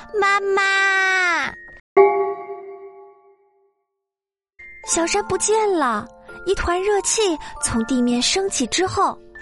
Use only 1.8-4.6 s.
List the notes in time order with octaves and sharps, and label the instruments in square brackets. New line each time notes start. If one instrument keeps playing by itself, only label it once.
[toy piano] G4 F5 G#5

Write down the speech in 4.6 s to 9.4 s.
小山不见了，一团热气从地面升起之后，